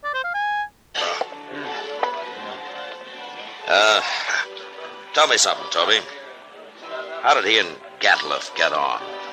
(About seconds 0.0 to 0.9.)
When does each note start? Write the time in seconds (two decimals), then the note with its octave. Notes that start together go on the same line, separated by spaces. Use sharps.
0.04 D5
0.14 C5
0.24 F5
0.34 G#5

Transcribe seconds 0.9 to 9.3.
Uh, tell me something, Toby. How did he and Gatliff get on?